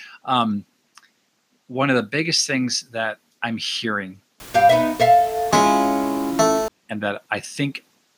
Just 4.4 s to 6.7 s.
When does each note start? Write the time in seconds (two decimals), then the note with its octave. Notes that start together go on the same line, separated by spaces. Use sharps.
4.54 G2 G4 F5
4.69 B3 D#4 E5
5.00 A4 E5 F5
5.53 G#3 C#4 E4 F4
6.39 A3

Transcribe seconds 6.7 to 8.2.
and that I think